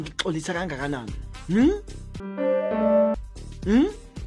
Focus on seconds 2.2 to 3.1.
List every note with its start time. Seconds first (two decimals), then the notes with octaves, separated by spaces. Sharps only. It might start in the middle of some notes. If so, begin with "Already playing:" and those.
Already playing: G3
2.38 D4 C5
2.61 D#5
2.71 A3
2.82 D5